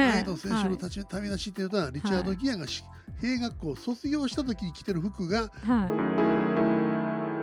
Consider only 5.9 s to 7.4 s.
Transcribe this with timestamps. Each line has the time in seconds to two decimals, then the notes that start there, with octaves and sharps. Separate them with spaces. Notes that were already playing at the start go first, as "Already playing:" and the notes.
Already playing: D#3 A3 E4 G#4
5.98 F#2
6.18 D#3 A3 E4 G#4
6.37 F#2
6.56 D#3 A3 E4 G#4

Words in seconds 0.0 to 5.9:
愛の選手の立ち、旅立ちっていうのはリチャード・ギアがし、兵学校を卒業した時に着てる服がはい。